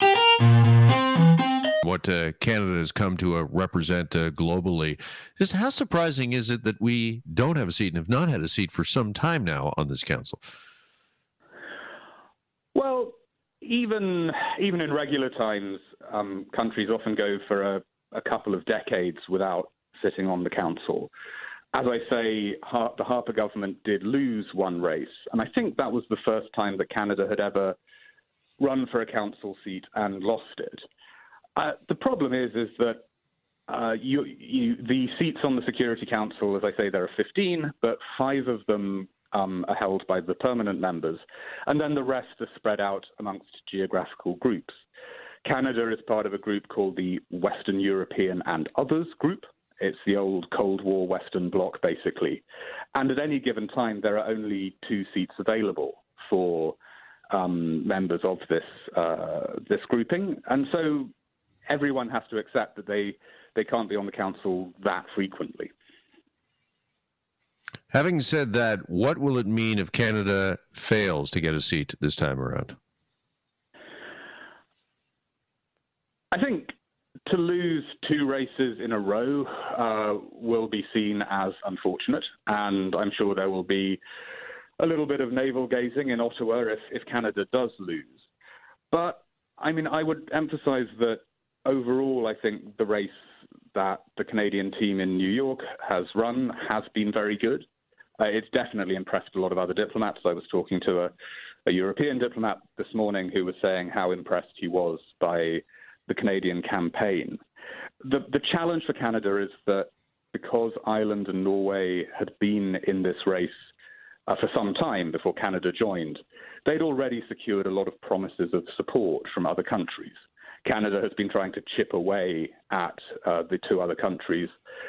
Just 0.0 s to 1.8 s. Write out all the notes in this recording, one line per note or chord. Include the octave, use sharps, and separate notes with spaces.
G4
A#4
A#2
A#2
C4
E3
C4
D#5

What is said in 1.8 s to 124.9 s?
what uh, Canada has come to uh, represent uh, globally, just how surprising is it that we don't have a seat and have not had a seat for some time now on this council? Well, even even in regular times, um, countries often go for a, a couple of decades without sitting on the council as I say, the Harper government did lose one race, and I think that was the first time that Canada had ever run for a council seat and lost it. Uh, the problem is, is that uh, you, you, the seats on the Security Council, as I say, there are 15, but five of them um, are held by the permanent members, and then the rest are spread out amongst geographical groups. Canada is part of a group called the Western European and Others Group. It's the old Cold War Western Bloc, basically. And at any given time, there are only two seats available for um, members of this uh, this grouping, and so everyone has to accept that they they can't be on the council that frequently. Having said that, what will it mean if Canada fails to get a seat this time around? I think to lose two races in a row uh, will be seen as unfortunate, and I'm sure there will be a little bit of navel gazing in Ottawa if, if Canada does lose. But I mean, I would emphasize that overall, I think the race that the Canadian team in New York has run has been very good. Uh, it's definitely impressed a lot of other diplomats. I was talking to a, a European diplomat this morning who was saying how impressed he was by the Canadian campaign. The, the challenge for Canada is that because Ireland and Norway had been in this race uh, for some time before Canada joined, they'd already secured a lot of promises of support from other countries. Canada has been trying to chip away at uh, the two other countries'